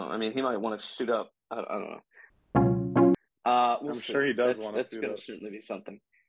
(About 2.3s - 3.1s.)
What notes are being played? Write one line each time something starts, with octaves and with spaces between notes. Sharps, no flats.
C#2 B2 F#3 C#4 F4
B2 F#3 C#4 F4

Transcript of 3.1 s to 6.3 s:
Uh, we'll I'm see. sure he does That's, wanna that's going to certainly be something.